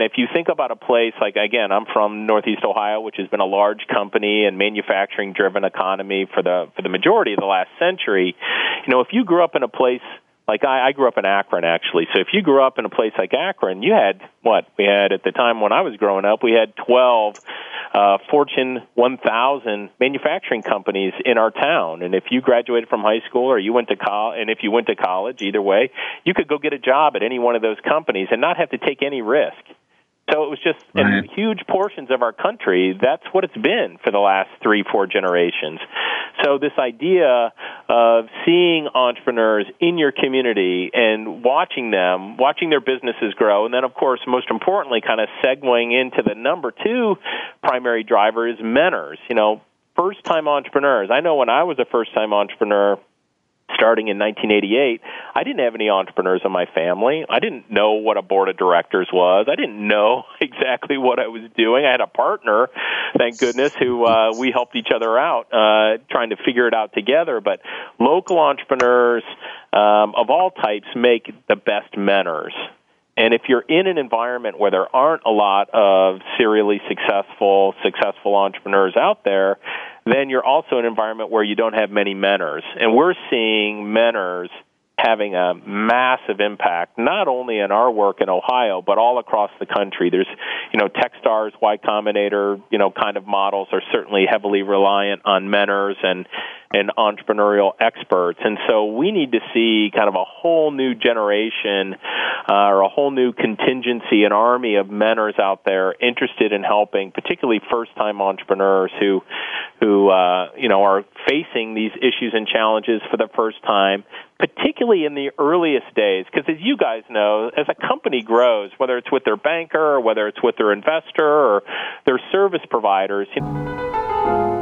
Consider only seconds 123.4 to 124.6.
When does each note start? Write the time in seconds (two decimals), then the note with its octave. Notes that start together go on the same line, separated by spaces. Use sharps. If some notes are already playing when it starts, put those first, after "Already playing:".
Already playing: D2 D3 G#3 B3
123.55 B4
123.67 B4
123.78 B4
123.94 A4
124.09 G#4
124.24 A2 G#3 B3 F4